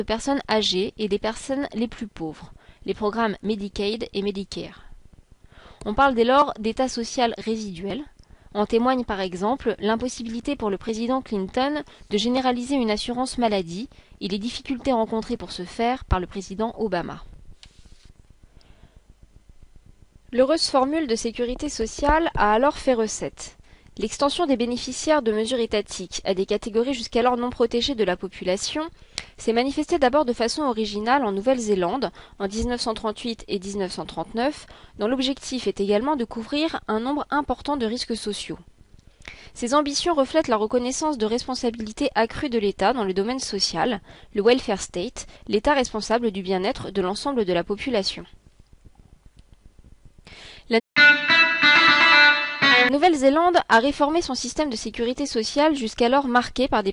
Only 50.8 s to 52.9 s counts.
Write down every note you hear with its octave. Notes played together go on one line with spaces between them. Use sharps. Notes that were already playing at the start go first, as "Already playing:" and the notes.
D4
E4
D4
E4
D4
E4
D4
C#4
B3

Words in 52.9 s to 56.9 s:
Nouvelle-Zélande a réformé son système de sécurité sociale jusqu'alors marqué par des